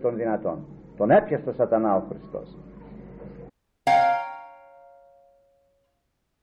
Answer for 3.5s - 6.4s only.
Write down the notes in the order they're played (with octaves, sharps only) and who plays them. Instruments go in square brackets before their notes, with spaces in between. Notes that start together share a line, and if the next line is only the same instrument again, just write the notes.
[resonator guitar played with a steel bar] C#5 F5 G5 A#5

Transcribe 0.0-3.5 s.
τον δυνατόν. Τον έπιασε το σατανά ο Χριστός.